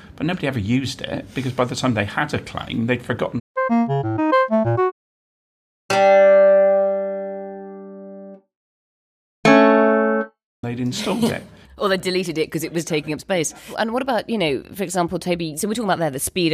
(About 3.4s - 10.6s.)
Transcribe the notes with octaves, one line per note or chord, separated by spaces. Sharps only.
C5
A#3
C#3
A2
D#4
C5
A3
A#2
F#4
G3 D4
A3 C#4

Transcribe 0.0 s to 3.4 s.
But nobody ever used it because by the time they had a claim, they'd forgotten